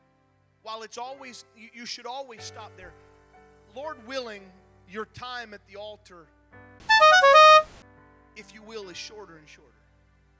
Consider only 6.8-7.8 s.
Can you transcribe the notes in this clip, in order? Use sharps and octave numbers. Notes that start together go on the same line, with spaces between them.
A5
D#5
F#5
C#5
D#5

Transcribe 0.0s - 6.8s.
while it's always, you, should always stop there, Lord willing, your time at the altar,